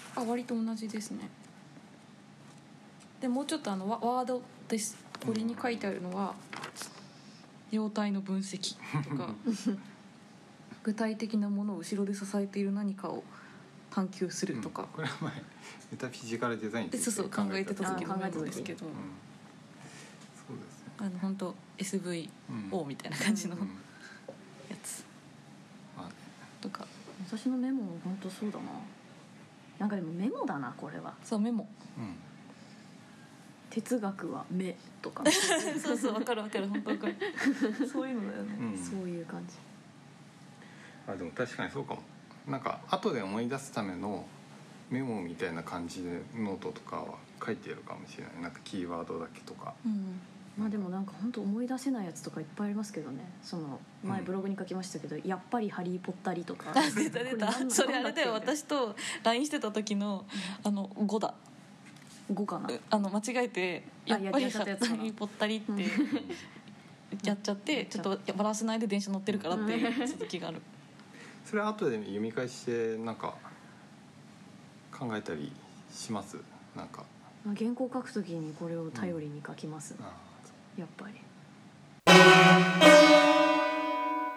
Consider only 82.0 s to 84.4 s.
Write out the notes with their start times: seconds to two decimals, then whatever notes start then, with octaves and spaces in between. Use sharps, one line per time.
82.07 E3 F3 F#4
82.81 B3 D4 D#4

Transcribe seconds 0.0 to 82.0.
あ割と同じですね。でもうちょっとあのワワードです。これに書いてあるのは様態の分析とか具体的なものを後ろで支えている何かを探求するとか。うん、これは前メタフィジカルデザインについてでそうそう考えてた時のメあ考えてた時モですけど、うん。そうですね。あの本当 SVO みたいな感じのうん。やつ。まあね。とか。私のメモも本当そうだな。なんかでもメモだなこれは。そうメモ。うん。哲学は目とか。そうそう分かる分かる本当分かる。そういうのだよね、うん。そういう感じあでも確かにそうかも。なんか後で思い出すためのメモみたいな感じでノートとかは書いてるかもしれない。なんかキーワードだけとか。うんまあでもなんか本当思い出せないやつとかいっぱいありますけどね。その前うん。ブログに書きましたけど、やっぱり「ハリー・ポッター」とか。あ出た。出たそれあれだよ。私と LINE してた時の あの5だ。5かな？あの間違えてやっぱりハリーぽったりってやっちゃってちょっとバランスないで電車乗ってるからっていう続きがあるそれは後で読み返してなんか考えたりします？なんか。まあ原稿書くときにこれを頼りに書きます、あやっぱり。